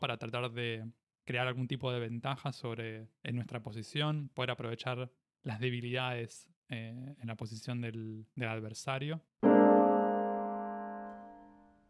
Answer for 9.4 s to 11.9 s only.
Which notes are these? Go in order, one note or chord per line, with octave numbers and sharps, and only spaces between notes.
G#3 A#3 C4 D4